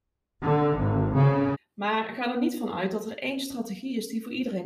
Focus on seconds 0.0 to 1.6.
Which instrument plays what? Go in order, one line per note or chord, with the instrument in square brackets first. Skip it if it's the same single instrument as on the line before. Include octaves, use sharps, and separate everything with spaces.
[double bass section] D3
G#1
C#3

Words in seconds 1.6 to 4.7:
Maar ga er niet van uit dat er één strategie is die voor iedereen